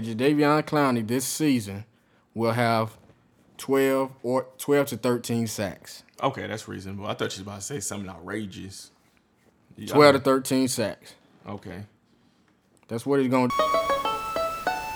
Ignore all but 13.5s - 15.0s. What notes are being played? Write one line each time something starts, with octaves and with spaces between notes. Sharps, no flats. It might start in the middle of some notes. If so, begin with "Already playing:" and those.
Already playing: C#6
D#5
E5
C#5
A4 E6
E5
F#5 A5